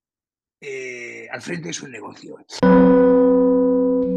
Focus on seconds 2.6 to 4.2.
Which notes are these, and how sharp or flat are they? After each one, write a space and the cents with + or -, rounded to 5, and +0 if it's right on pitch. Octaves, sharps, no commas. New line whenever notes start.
F#3 +0 C4 +0 B4 +0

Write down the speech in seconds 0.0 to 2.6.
eh, al frente de sus negocios.